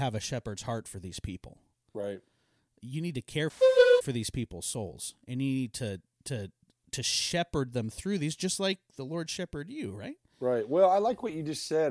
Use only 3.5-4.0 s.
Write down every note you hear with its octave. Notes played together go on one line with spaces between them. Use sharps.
C5
B4